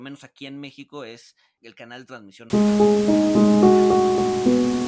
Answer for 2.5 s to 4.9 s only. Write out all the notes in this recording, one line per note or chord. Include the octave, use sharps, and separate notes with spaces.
G#3
G#4
D#4
G#3
F#4
F#4
F#4
B3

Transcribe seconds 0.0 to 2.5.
menos aquí en México, es el canal de transmisión